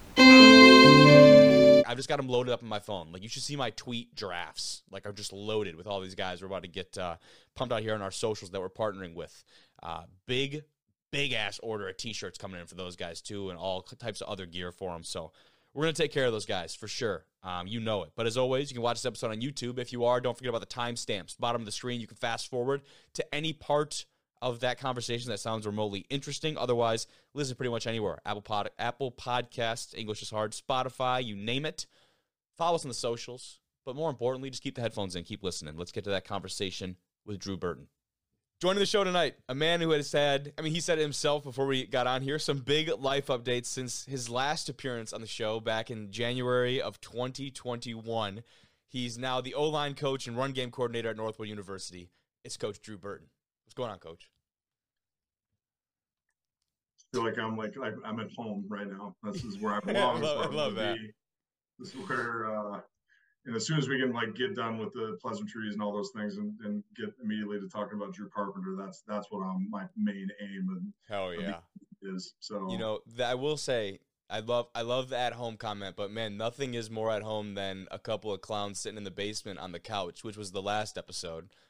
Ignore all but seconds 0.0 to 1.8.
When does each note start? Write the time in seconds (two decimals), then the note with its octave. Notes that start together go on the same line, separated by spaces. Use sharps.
0.17 C4 C5
0.40 A3
0.61 F#4
0.84 D3
1.05 C4 D5
1.28 A3
1.49 F#4 D5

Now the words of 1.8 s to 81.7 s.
I've just got them loaded up on my phone. Like you should see my tweet drafts. Like I'm just loaded with all these guys. We're about to get uh, pumped out here on our socials that we're partnering with. Uh, big, big ass order of t-shirts coming in for those guys too, and all types of other gear for them. So we're gonna take care of those guys for sure. Um, you know it. But as always, you can watch this episode on YouTube. If you are, don't forget about the timestamps. Bottom of the screen, you can fast forward to any part of that conversation that sounds remotely interesting. Otherwise, listen pretty much anywhere. Apple Pod, Apple Podcasts, English is hard, Spotify, you name it. Follow us on the socials, but more importantly, just keep the headphones in, keep listening. Let's get to that conversation with Drew Burton. Joining the show tonight, a man who has had, I mean, he said it himself before we got on here, some big life updates since his last appearance on the show back in January of 2021. He's now the O line coach and run game coordinator at Northwood University. It's Coach Drew Burton. What's going on, Coach? I feel like I'm like I'm at home right now. This is where I belong. I love, I love that. Be. This is where, uh, and as soon as we can like get done with the pleasantries and all those things, and, and get immediately to talking about Drew Carpenter, that's that's what I'm my main aim and hell yeah is. So you know, I will say I love I love the at home comment, but man, nothing is more at home than a couple of clowns sitting in the basement on the couch, which was the last episode.